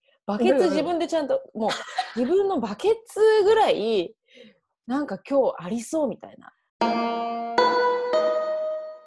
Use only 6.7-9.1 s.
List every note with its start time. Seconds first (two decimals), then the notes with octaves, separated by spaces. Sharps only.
6.81 A#3
7.58 B4
8.13 D#5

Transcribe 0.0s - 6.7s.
バケうんうんツ自分でちゃんと、もう自分のバケツぐらい、なんか今日ありそうみたいな。